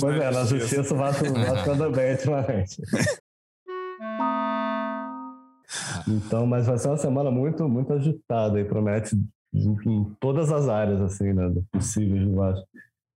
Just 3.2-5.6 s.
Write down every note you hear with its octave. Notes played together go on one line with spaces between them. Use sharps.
F#4
A3
C4 A#5 D#6